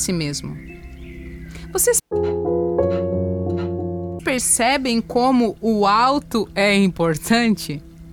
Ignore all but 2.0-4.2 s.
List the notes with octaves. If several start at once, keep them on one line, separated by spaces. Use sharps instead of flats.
F2 G#4
F3 B4
F#2 C#5
F#2
F3
F3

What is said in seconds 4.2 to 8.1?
percebem como o alto é importante?